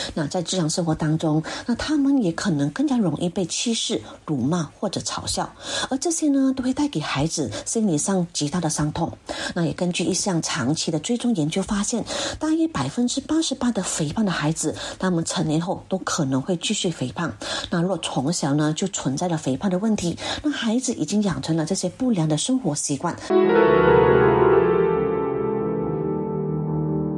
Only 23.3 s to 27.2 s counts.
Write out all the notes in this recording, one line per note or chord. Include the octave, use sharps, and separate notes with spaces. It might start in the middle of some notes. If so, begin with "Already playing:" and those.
Already playing: G#3 E4 F#4
F3 A#4
A4 B4
D2
B4
C3 G#4 A#4
F#4 G#4
G#3
F4 G4
F3
F#4 G#4
G#3 G4 A4
E3
C#2
C#3
G#3
E3
D#2
G3
D#2
D#3
D#2
G3